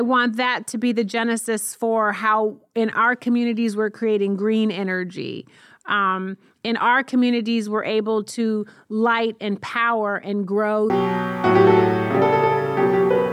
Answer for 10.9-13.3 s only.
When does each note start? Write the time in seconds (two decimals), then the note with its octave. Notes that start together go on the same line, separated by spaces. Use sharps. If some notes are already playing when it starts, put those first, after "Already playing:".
Already playing: B2 F#3 G4
11.44 A2 F#3 F#4
11.55 G4
11.67 A4
12.10 C#3 G3
12.22 A4
12.33 A4
12.43 A4
12.77 B2 F#3 G4
12.94 G4
13.11 B4